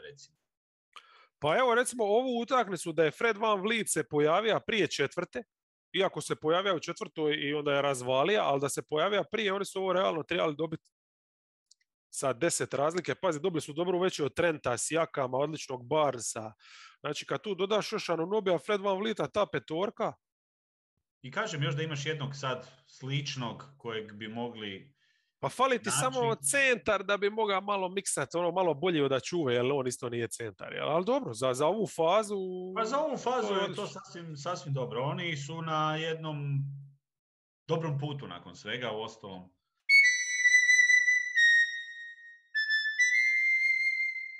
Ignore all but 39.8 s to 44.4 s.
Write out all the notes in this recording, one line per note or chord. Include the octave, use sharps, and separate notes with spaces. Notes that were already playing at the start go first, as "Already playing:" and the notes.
C#7
B6
A#6
A6
A6
B6
C7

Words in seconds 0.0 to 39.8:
recimo. Pa evo recimo ovu utakmicu da je Fred Van Vliet se pojavio prije četvrte, iako se pojavio u četvrtoj i onda je razvalija, ali da se pojavio prije, oni su ovo realno trebali dobiti sa deset razlike. Pazi, dobili su dobru veću od Trenta, Sijakama, odličnog Barnsa. Znači, kad tu dodaš još Anunobija, Fred Van Vlieta, ta petorka, I kažem još da imaš jednog sad sličnog kojeg bi mogli... Pa fali ti Znači- samo centar da bi mogao malo miksati, ono malo bolje od Ačuve, jer on isto nije centar. Jel? Ali dobro, za, za ovu fazu... Pa za ovu fazu To je to sasvim, sasvim dobro. Oni su na jednom dobrom putu nakon svega, u ostalom.